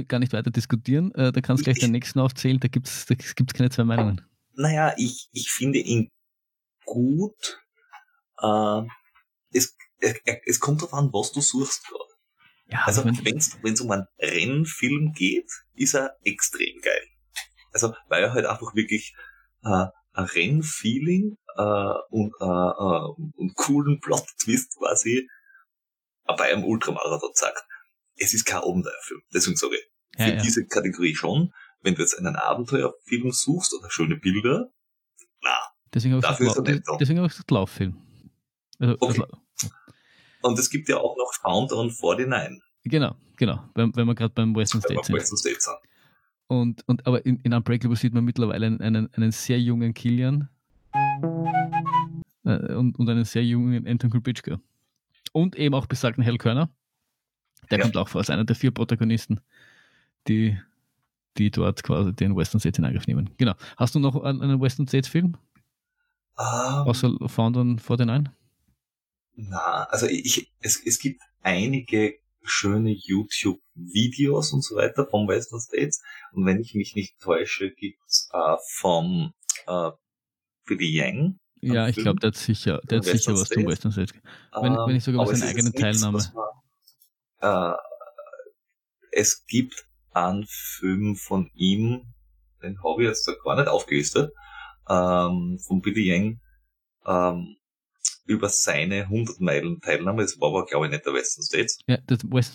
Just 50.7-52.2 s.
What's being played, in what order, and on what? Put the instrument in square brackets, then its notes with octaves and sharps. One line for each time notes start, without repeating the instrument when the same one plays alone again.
[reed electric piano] C#3 [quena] G#5
[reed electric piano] E3
[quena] G#5
F#5
G#5
C#6
B5